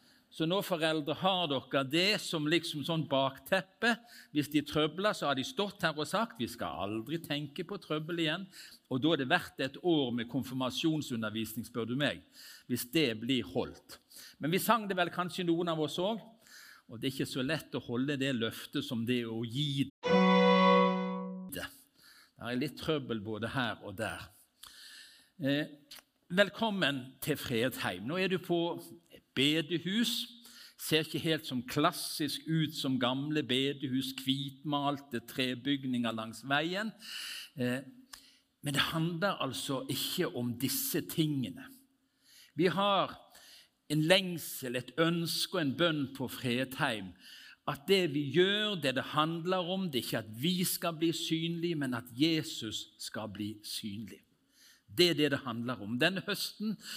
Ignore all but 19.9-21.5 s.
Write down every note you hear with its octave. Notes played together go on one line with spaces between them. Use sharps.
F#3 B4